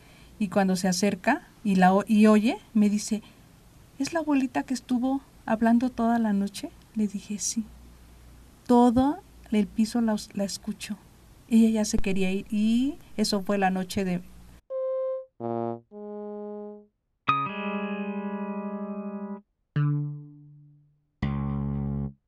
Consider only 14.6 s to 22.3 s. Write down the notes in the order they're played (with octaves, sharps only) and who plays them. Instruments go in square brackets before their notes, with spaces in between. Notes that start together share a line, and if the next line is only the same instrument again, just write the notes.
[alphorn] C5
A#2
G#3
[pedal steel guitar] C#3 D#6
G3 G#3
[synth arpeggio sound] D3
[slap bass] C#2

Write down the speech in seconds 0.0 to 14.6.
y cuando se acerca y, la, y oye, me dice, ¿es la abuelita que estuvo hablando toda la noche? Le dije, sí. Todo el piso la, la escuchó. Ella ya se quería ir y eso fue la noche de